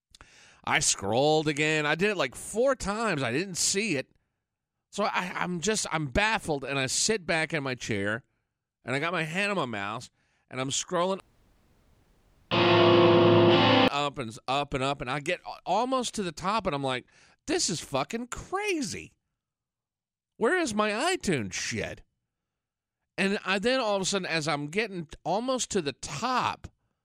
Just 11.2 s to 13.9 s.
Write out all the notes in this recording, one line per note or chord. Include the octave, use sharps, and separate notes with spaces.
A2 E3 F3
A2 B3 C4 D4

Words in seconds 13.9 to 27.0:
up and up and up and I get almost to the top and I'm like, this is fucking crazy. Where is my iTunes shit? And I then all of a sudden, as I'm getting almost to the top,